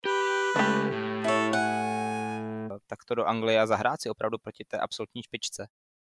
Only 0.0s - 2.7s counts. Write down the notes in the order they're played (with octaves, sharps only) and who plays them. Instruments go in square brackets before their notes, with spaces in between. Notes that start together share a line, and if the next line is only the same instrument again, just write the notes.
[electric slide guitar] G4 [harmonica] B4
[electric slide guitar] C#3 G#3 [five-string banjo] A3 G4
[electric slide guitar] A2
[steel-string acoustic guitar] E4 C#5 [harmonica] A4
[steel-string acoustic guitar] F#5 [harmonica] G#5